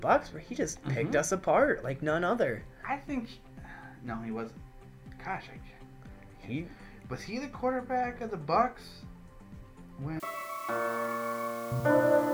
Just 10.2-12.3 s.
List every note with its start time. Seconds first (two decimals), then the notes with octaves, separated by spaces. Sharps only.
10.23 E5 C#6
10.69 A#2
11.71 B2
11.85 D4 E4 C5 D5 D#5